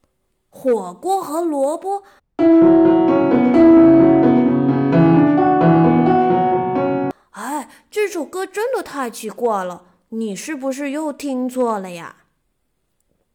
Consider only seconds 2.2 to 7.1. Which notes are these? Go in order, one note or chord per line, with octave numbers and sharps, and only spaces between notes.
E4
F#3
F#3
C#4
B3
E4
C#3
F#3
B3
C#3
C#3
E3
D4
F#4
E3
B3
F#4
F#3
F#3
C#4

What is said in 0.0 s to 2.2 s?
火锅和萝卜，